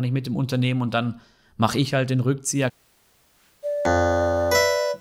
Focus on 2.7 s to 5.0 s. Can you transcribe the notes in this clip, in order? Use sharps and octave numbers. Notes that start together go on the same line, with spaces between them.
D5
F2
B4 E5